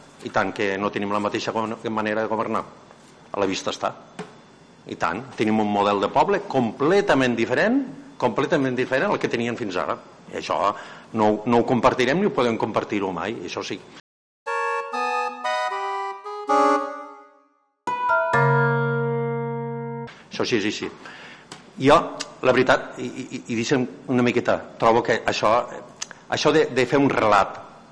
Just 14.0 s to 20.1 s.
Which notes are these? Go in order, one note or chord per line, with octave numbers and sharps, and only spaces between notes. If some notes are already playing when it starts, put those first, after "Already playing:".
A#4 C#5 A5
B3 G#5 A5 D#6
D#5 F#5 B5 D#6
G4 B5
G#4
C#4 D4 G#4
B4
E5 A#5 F6
C#3 A#3 A6